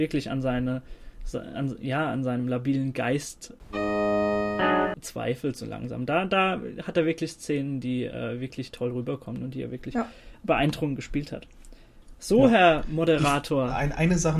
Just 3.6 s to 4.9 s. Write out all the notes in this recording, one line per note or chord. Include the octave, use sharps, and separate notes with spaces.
G#2 D#5
F#3 D4 G#4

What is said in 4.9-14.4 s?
zweifelt so langsam. Da da hat er wirklich Szenen, die äh, wirklich toll rüberkommen und die er wirklich Ja. beeindruckend gespielt hat. So, Ja. Herr Moderator. Ein, eine Sache